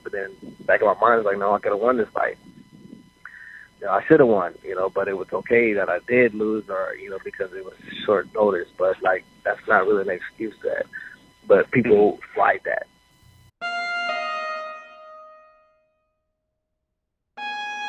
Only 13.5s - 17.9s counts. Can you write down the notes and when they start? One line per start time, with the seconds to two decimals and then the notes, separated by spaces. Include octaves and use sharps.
13.62 F5
14.09 D#5
17.38 G#5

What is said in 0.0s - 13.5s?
But then back in my mind, it's like no, I could have won this fight. You know, I should have won. You know, but it was okay that I did lose, or you know, because it was short notice. But like that's not really an excuse that. But people like that.